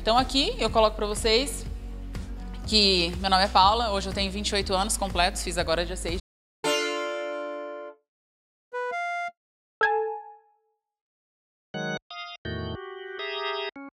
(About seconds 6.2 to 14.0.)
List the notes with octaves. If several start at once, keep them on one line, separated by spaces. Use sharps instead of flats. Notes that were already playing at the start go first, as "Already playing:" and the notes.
D4 F4 A4
B4
F5
A4 G#5 A5
D#3 F#3 G#3 F#5 F#6
F5 D#6
E2 A2 D#3 A3 F#4 G6
F#4 G4
G4 G#4 E5 A#5 D#6
C#4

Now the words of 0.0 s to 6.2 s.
Então aqui eu coloco para vocês que meu nome é Paula, hoje eu tenho 28 anos completos, fiz agora dia 6